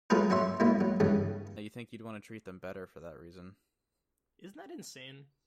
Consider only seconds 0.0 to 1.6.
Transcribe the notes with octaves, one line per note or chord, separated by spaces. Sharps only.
F#3 A3 F4 G#4 A#4 B4
F#3 C#4 E5 C6
B1 A#3 E4
F#3
G2 C#3 E3